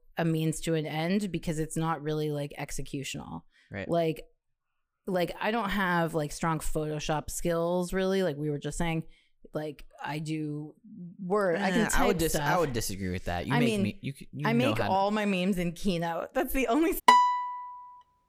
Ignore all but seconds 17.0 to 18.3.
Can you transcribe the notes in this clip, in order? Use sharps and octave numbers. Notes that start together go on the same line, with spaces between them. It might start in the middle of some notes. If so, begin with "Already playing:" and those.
B5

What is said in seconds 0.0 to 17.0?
a means to an end because it's not really like executional. Right. Like like I don't have like strong Photoshop skills really, like we were just saying. Like I do word. I can type I would dis- stuff. I would disagree with that. You I make mean, me you, you I know make how to- all my memes in Keynote. That's the only